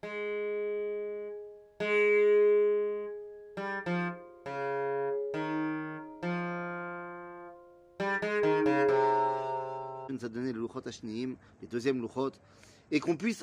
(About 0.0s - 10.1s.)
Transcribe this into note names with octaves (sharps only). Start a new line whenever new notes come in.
G#3
G#3
G3
F3
C#3
D#3
F3
G3
G#3
D#3
C#3
C3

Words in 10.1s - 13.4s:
nous a donné le Luchot Ashniim, les deuxièmes Luchot, et qu'on puisse